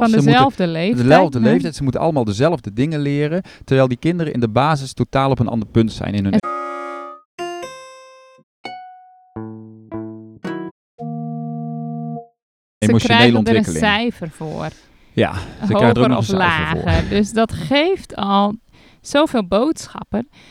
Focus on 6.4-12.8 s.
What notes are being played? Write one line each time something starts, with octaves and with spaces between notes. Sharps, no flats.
C#4 F4 D5 D#6
F4
C5
F#5
A2
A2 E4
D#3 F#3 E4
D#3 A#3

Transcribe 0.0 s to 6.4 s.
van Ze dezelfde leeftijd. dezelfde leeftijd. Ze moeten allemaal dezelfde dingen leren. Terwijl die kinderen in de basis totaal op een ander punt zijn in hun En